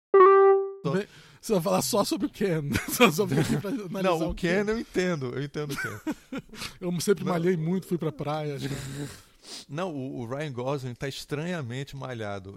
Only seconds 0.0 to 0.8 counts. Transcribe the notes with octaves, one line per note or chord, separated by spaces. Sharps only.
G4
F#4
G4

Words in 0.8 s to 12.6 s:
também. Você vai falar só sobre o Ken. Só sobre o não, o Ken, Ken eu entendo, eu entendo o Ken. eu sempre não. malhei muito, fui pra praia. Não, o, Ryan Gosling está estranhamente malhado.